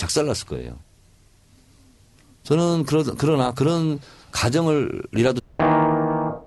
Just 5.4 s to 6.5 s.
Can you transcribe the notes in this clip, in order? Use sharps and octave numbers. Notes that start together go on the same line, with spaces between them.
D#3 E3 A#3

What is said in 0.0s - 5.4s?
작살났을 거예요. 저는 그러, 그러나 그런 가정을이라도